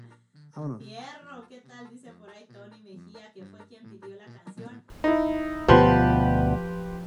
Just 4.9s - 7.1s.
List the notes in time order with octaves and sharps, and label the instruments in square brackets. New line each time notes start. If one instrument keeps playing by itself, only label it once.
[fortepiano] D#4 E4
[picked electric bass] D2 B2 B3 [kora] F3 [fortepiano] G4 B4 C6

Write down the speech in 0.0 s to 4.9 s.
Vámonos. Fierro, ¿qué tal? Dice por ahí Tony Mejía, que fue quien pidió la canción.